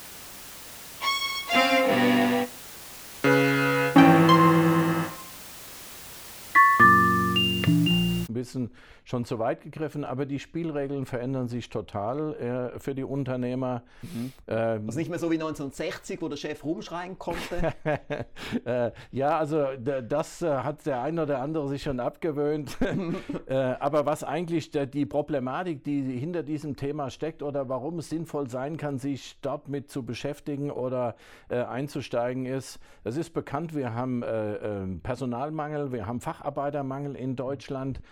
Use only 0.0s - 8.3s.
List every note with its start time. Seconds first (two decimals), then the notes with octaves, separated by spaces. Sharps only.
1.02 C#6
1.49 C4 C#4 F5
1.84 G2 B2
3.24 C#3 B4 F#6
3.96 G#1 F2 E3 C#4 G5 C#6
4.29 C6
6.55 C#6 A6 B6
6.80 F#2 A#2 D6 A6
7.36 F7
7.66 A#2 E3 D4
7.86 A#1 F3 F7